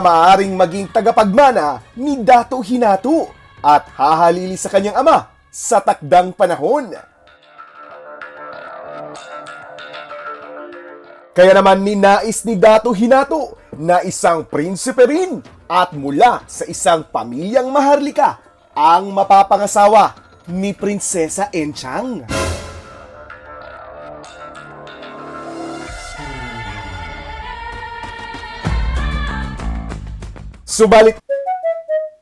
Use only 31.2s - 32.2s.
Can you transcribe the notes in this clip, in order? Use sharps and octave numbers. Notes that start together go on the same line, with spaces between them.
C#5
F#5
E5
D#5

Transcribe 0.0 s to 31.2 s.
maaring maging tagapagmana ni Dato Hinato at hahalili sa kanyang ama sa takdang panahon. Kaya naman ninais ni Dato Hinato na isang prinsipe rin at mula sa isang pamilyang maharlika ang mapapangasawa ni Prinsesa Enchang. Subalit